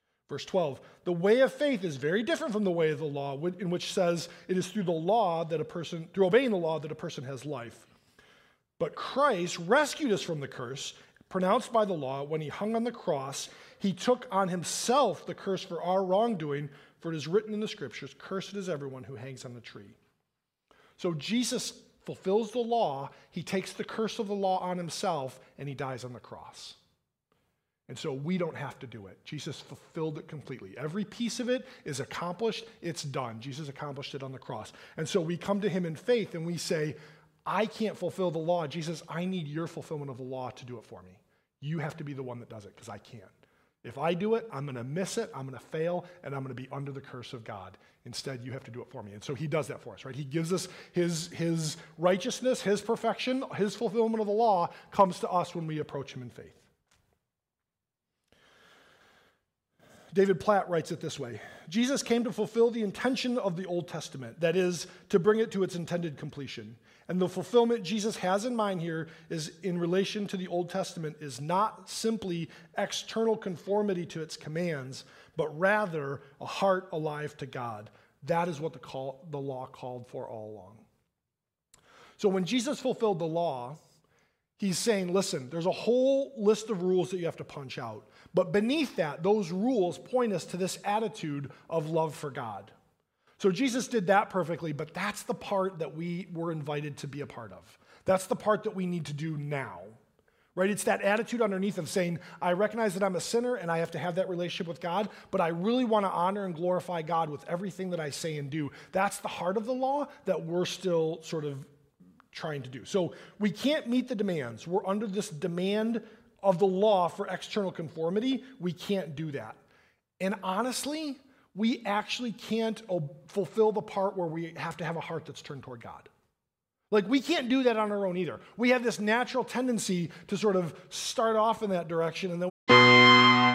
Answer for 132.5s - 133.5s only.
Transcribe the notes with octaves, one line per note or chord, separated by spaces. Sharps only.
B2 B3 C6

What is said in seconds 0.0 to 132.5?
Verse 12 The way of faith is very different from the way of the law, in which says it is through the law that a person, through obeying the law, that a person has life. But Christ rescued us from the curse pronounced by the law when he hung on the cross. He took on himself the curse for our wrongdoing, for it is written in the scriptures Cursed is everyone who hangs on the tree. So Jesus fulfills the law, he takes the curse of the law on himself, and he dies on the cross. And so we don't have to do it. Jesus fulfilled it completely. Every piece of it is accomplished, it's done. Jesus accomplished it on the cross. And so we come to him in faith and we say, I can't fulfill the law. Jesus, I need your fulfillment of the law to do it for me. You have to be the one that does it because I can't. If I do it, I'm going to miss it, I'm going to fail, and I'm going to be under the curse of God. Instead, you have to do it for me. And so he does that for us, right? He gives us his, his righteousness, his perfection, his fulfillment of the law comes to us when we approach him in faith. David Platt writes it this way Jesus came to fulfill the intention of the Old Testament, that is, to bring it to its intended completion. And the fulfillment Jesus has in mind here is in relation to the Old Testament is not simply external conformity to its commands, but rather a heart alive to God. That is what the, call, the law called for all along. So when Jesus fulfilled the law, He's saying, listen, there's a whole list of rules that you have to punch out. But beneath that, those rules point us to this attitude of love for God. So Jesus did that perfectly, but that's the part that we were invited to be a part of. That's the part that we need to do now. Right? It's that attitude underneath of saying, I recognize that I'm a sinner and I have to have that relationship with God, but I really want to honor and glorify God with everything that I say and do. That's the heart of the law that we're still sort of trying to do. So we can't meet the demands. We're under this demand of the law for external conformity. We can't do that. And honestly, we actually can't fulfill the part where we have to have a heart that's turned toward God. Like, we can't do that on our own either. We have this natural tendency to sort of start off in that direction and then